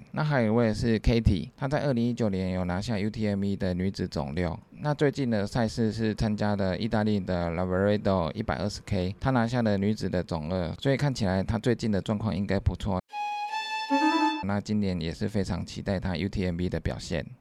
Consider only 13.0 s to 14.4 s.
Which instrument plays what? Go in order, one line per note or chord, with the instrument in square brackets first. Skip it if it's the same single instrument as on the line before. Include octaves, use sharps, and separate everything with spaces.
[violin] G#5
A5
[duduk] C#4 [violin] A5
[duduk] D#4
E4
D#4